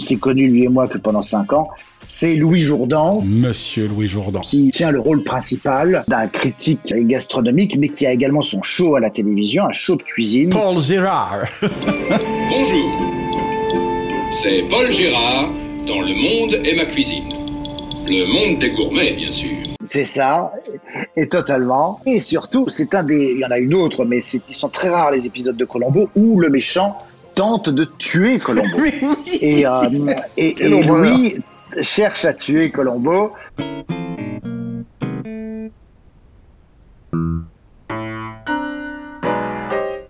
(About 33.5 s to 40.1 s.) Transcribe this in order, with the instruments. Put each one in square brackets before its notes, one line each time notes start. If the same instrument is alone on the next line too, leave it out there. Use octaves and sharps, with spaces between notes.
[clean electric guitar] D3 C#4 E4 A#4
E3 F3 C4 F4 A4
G#2 B2 G#3 D4 D#4
B1 A#3
C3 D#3 F#3 G#3 B3
A3
[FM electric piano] E2
[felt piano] A2
C4 D4 A#5 F#6
B1 F#3 G#3 B4 D5 A#5
G4 C5 C#5 D#5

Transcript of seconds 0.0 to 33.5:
s'est connu lui et moi que pendant 5 ans, c'est Louis Jourdan. Monsieur Louis Jourdan. Qui tient le rôle principal d'un critique gastronomique, mais qui a également son show à la télévision, un show de cuisine. Paul Gérard. Bonjour. C'est Paul Gérard dans Le Monde et ma cuisine. Le monde des gourmets, bien sûr. C'est ça, et totalement. Et surtout, c'est un des. Il y en a une autre, mais ils sont très rares les épisodes de Colombo où le méchant tente de tuer Colombo. et, euh, et, et Louis cherche à tuer Colombo.